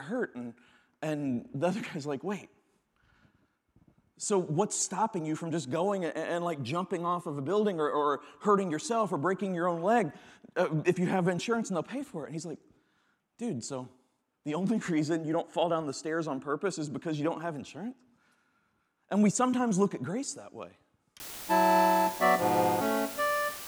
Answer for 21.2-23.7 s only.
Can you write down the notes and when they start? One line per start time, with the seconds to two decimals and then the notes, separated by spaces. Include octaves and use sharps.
21.50 F#3 E4 A5
22.21 F#3 B3 F#4 D5 E5
22.38 G#2 B2 F3
22.80 A3 C#4
23.18 D5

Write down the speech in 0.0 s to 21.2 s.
hurt. And, and the other guy's like, Wait, so, what's stopping you from just going and, and, like jumping off of a building or, or, hurting yourself or breaking your own leg uh, if you have insurance and they'll pay for it? And he's like, dude, so the only reason you don't fall down the stairs on purpose is because you don't have insurance? And we sometimes look at grace that way.